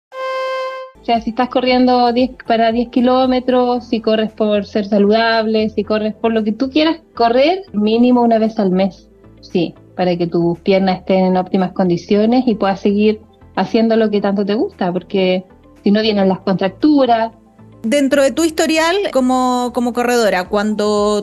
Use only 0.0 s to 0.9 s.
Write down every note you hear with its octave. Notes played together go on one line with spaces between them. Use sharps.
C5